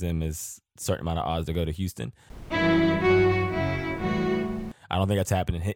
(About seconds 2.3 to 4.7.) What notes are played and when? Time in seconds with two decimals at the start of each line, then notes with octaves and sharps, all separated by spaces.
2.53 F#2 E3 G3 E4
3.02 G2 F#3 F#4
3.50 F#2 C#3 F#3 E4
3.98 A2 E3 G3 F#4